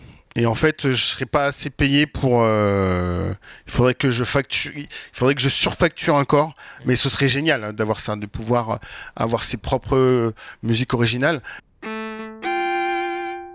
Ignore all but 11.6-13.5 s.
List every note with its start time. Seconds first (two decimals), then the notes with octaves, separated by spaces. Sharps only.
11.83 A3
12.42 F4 G5